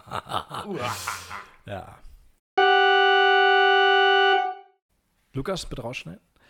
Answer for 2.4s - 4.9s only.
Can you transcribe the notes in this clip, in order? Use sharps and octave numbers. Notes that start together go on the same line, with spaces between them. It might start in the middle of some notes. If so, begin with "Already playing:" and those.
G4 F#5